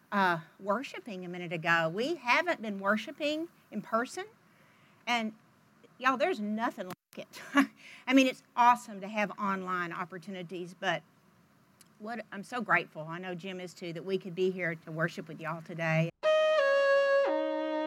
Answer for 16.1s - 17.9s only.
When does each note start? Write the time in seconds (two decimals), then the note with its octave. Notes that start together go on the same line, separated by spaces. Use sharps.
16.24 D#5
16.59 C#5
17.28 D#4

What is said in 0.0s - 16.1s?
uh, worshiping a minute ago. We haven't been worshiping in person, and y'all, there's nothing like it. I mean, it's awesome to have online opportunities, but what I'm so grateful. I know Jim is too that we could be here to worship with y'all today